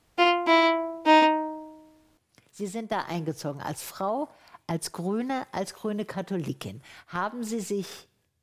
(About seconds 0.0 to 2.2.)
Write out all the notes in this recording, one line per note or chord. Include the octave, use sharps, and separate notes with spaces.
F4
E4
D#4